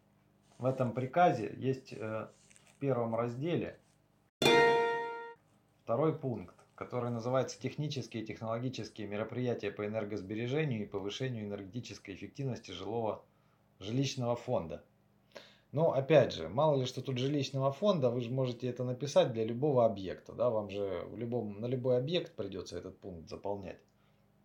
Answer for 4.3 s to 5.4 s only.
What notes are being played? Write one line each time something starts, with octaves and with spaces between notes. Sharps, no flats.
A#4 F5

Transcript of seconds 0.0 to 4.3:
в этом приказе есть э, в первом разделе